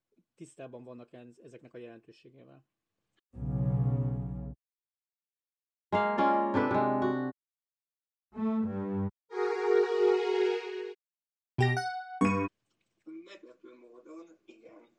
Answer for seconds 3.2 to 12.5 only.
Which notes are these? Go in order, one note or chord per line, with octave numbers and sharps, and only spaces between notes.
B1 C#3
G#3 A#3 F5
G#3 C#4 F4 D5
C3 D4 A4 B4
C3 G#3
F#4
A3
G2
F#4 G#4 A#4
B2 G4 A#6
F#5
G2 C#6 D#7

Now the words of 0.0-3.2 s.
tisztában vannak ezeknek a jelentőségével?